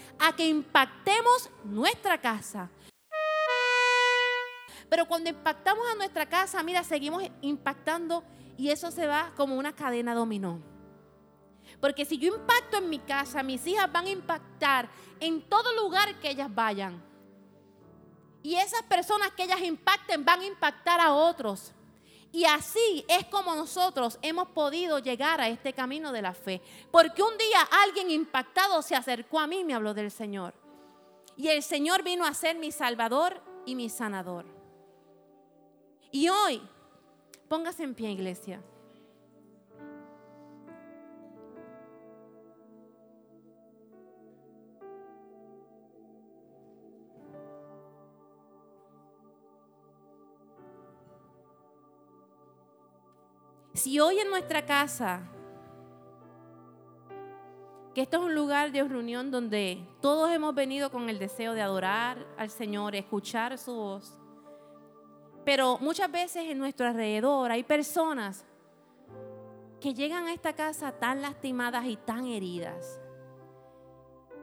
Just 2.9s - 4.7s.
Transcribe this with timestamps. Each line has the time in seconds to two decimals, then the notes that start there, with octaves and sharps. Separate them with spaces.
3.13 D#5
3.48 B4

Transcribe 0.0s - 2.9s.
a que impactemos nuestra casa.